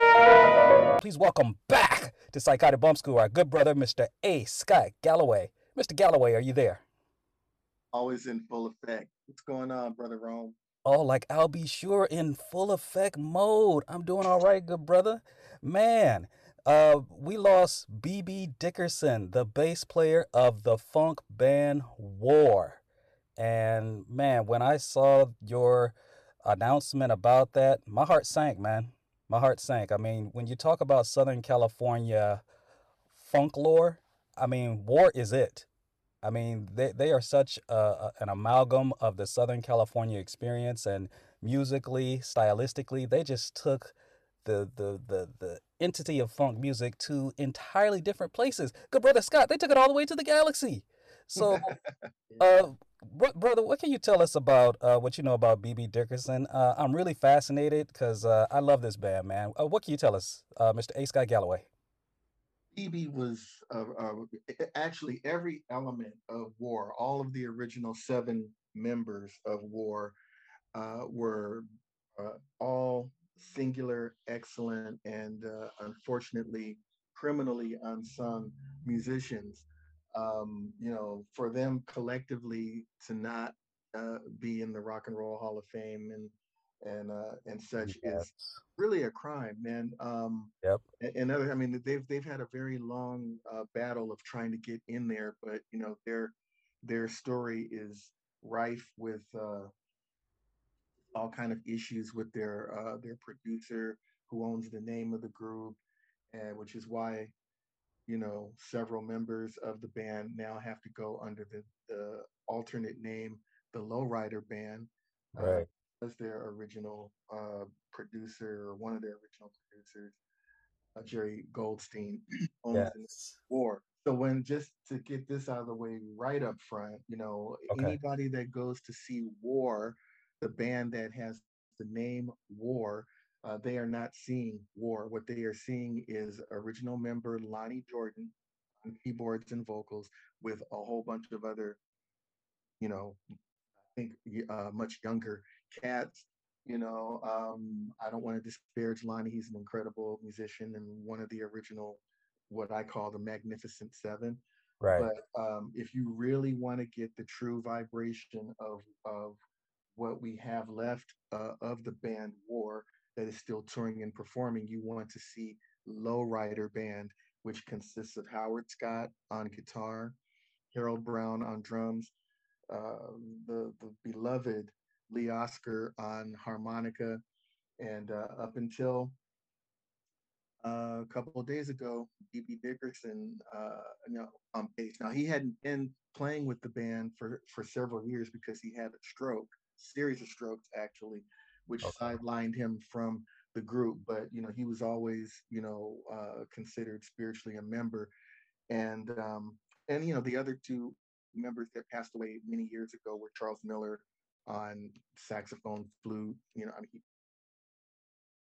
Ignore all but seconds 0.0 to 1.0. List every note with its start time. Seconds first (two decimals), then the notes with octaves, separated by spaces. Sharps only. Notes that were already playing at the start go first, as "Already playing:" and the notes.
Already playing: A#4 D5 D#5
0.15 F5
0.26 B4 E5
0.43 D#5
0.56 D5
0.70 C#5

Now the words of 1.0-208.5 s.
please welcome back to Psychotic Bump School our good brother, Mr. A. Scott Galloway. Mr. Galloway, are you there? always in full effect. What's going on, brother Rome? Oh, like I'll be sure in full effect mode. I'm doing all right, good brother. Man, uh, we lost BB Dickerson, the bass player of the funk band War. And man, when I saw your announcement about that, my heart sank, man. My heart sank. I mean, when you talk about Southern California funk lore, I mean, War is it. I mean, they, they are such a, an amalgam of the Southern California experience, and musically, stylistically, they just took the the the the entity of funk music to entirely different places. Good brother Scott, they took it all the way to the galaxy. So, uh, bro- brother, what can you tell us about uh, what you know about BB Dickerson? Uh, I'm really fascinated because uh, I love this band, man. Uh, what can you tell us, uh, Mr. A. Scott Galloway? BB was uh, uh, actually every element of War. All of the original seven members of War uh, were uh, all singular, excellent, and uh, unfortunately criminally unsung musicians. Um, you know, for them collectively to not uh, be in the Rock and Roll Hall of Fame and and uh, and such Yes. is really a crime, man. Um, Yep. and other, I mean, they've they've had a very long uh, battle of trying to get in there, but you know their their story is rife with uh, all kind of issues with their uh, their producer who owns the name of the group, and which is why you know several members of the band now have to go under the the alternate name, the Lowrider Band, uh, Right. as their original uh, producer or one of their original producers, uh, Jerry Goldstein, owns Yes. war. So when just to get this out of the way right up front, you know, Okay. anybody that goes to see War, the band that has the name War, uh, they are not seeing War. What they are seeing is original member Lonnie Jordan on keyboards and vocals with a whole bunch of other, you know, I think uh, much younger cats. You know, um, I don't want to disparage Lonnie. He's an incredible musician and one of the original, what I call the Magnificent Seven. Right. But um, if you really want to get the true vibration of of what we have left uh, of the band War that is still touring and performing, you want to see Lowrider Band, which consists of Howard Scott on guitar, Harold Brown on drums, uh, the the beloved Lee Oskar on harmonica, and uh, up until uh, a couple of days ago, B.B. Dickerson, uh, you know, on bass. Now he hadn't been playing with the band for for several years because he had a stroke, series of strokes actually, which sidelined him from the group. But you know, he was always you know uh, considered spiritually a member, and um, and you know the other two members that passed away many years ago were Charles Miller on saxophone, flute. You know, I mean, he